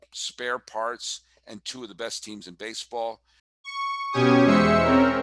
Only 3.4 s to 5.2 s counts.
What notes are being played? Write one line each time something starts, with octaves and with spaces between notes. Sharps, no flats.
C#6
B2 C#4 G4 G#5 C#6 D#6
E2 G#3 C5 E5 E6 C#7
C4 C#4 A#4